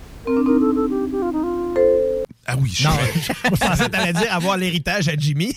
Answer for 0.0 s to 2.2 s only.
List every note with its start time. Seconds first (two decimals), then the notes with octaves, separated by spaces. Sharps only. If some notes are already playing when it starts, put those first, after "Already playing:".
0.25 C4 A#4
0.37 D4
0.46 C4 D#4 A#4
0.60 A4
0.75 A4
0.90 G4
1.12 G4
1.22 F4
1.33 D#4
1.43 F4
1.76 A4 C5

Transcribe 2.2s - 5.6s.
Ah oui, je Non, je pensais que t'allais dire avoir l'héritage à Jimmy.